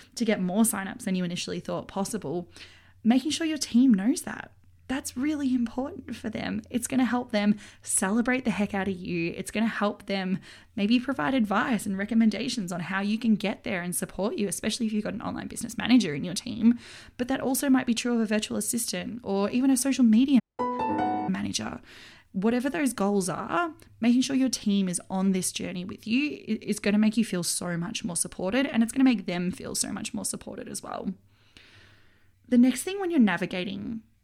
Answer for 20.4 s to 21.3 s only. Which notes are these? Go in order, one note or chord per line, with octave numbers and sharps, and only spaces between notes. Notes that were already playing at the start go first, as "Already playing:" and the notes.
B3 B5
A5
G#2
F#5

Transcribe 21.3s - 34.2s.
manager. Whatever those goals are, making sure your team is on this journey with you is going to make you feel so much more supported and it's going to make them feel so much more supported as well. The next thing when you're navigating